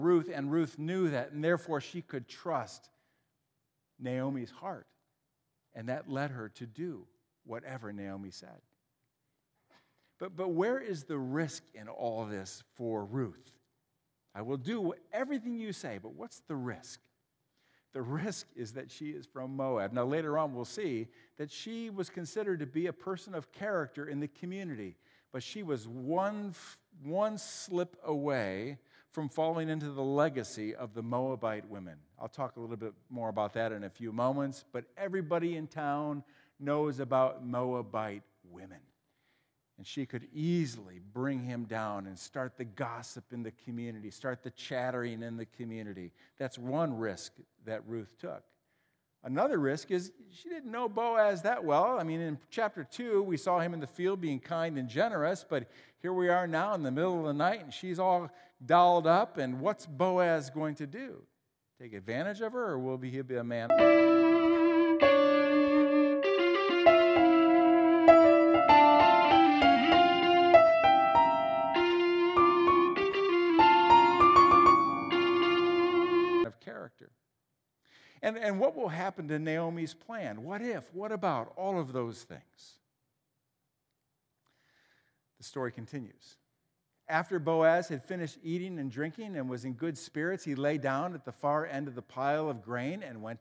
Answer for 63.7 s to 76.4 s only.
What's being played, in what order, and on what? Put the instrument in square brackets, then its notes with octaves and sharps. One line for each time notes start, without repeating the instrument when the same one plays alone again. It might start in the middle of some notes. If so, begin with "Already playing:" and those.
Already playing: [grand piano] E5 E6
[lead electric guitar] E4 [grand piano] D5
[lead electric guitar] D4 [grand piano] C#5
[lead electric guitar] G4
F4
G4
F4
[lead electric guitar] F4 [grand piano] E5
[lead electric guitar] E4 [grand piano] F5
[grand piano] E5
D5
F5
[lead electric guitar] D4 [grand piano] A5
[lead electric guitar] F4 [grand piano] A5
[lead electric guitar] D4
[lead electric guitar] E4 [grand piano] G5
[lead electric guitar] D4
[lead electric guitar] C#4 [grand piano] F5
[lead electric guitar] A#3
E4
[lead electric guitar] F4 [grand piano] F5
[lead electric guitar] F4
[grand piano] E5
G5
A#5
[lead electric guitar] F4
[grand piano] D6
C#6
[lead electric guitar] G4
G4
F4
E4
[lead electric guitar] F4 [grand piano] A5
[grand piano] A#5
D6
C#6
D6
C#6
[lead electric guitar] F4
F4